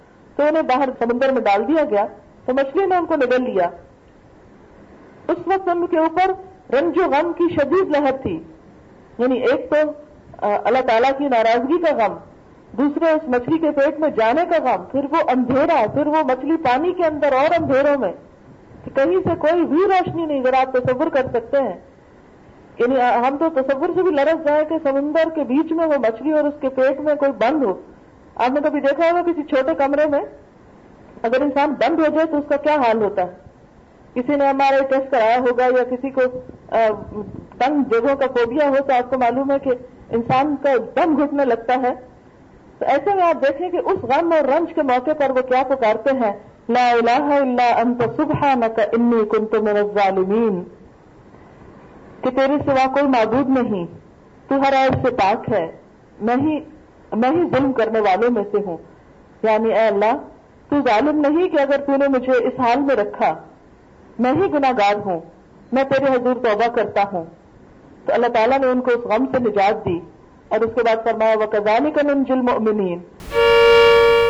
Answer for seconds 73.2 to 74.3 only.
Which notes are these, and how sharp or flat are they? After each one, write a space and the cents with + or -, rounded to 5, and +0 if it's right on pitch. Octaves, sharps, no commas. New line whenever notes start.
A#4 +0 D5 -45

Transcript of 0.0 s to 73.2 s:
تو انہیں باہر سمندر میں ڈال دیا گیا۔ تو مچھلی نے ان کو نگل لیا۔ اس وقت ان کے اوپر رنج و غم کی شدید لہر تھی۔ یعنی ایک تو اللہ تعالیٰ کی ناراضگی کا غم، دوسرے اس مچھلی کے پیٹ میں جانے کا غم، پھر وہ اندھیرا، پھر وہ مچھلی پانی کے اندر اور اندھیروں میں۔ کہیں سے کوئی بھی روشنی نہیں، اگر آپ تصور کر سکتے ہیں۔ یعنی ہم تو تصور سے بھی لرس جائیں کہ سمندر کے بیچ میں وہ مچھلی اور اس کے پیٹ میں کوئی بند ہو۔ آپ نے کبھی دیکھا ہوگا کسی چھوٹے کمرے میں؟ اگر انسان بند ہو جائے تو اس کا کیا حال ہوتا ہے؟ کسی نے ہمارے ٹیسٹ کرایا ہوگا یا کسی کو تنگ جگہوں کا فوبیا ہو تو آپ کو معلوم ہے کہ انسان کا دم گھٹنے لگتا ہے۔ تو ایسے میں آپ دیکھیں کہ اس غم اور رنج کے موقع پر وہ کیا پکارتے ہیں۔ لا الہ الا انت سبحانک انی کنت من الظالمین کہ تیرے سوا کوئی معبود نہیں، تو ہر عیب سے پاک ہے، میں ہی میں ہی ظلم کرنے والوں میں سے ہوں۔ یعنی اے اللہ، تو ظالم نہیں کہ اگر تو نے مجھے اس حال میں رکھا، میں ہی گناگار ہوں، میں تیرے حضور توبہ کرتا ہوں۔ تو اللہ تعالیٰ نے ان کو اس غم سے نجات دی، اور اس کے بعد فرمایا وہ کزانی کا ننجل مومنین